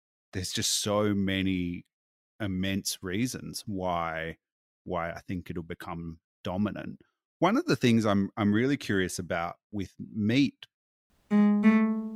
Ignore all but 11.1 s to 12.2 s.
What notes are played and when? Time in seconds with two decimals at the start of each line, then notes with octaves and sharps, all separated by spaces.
11.31 G#3
11.64 A3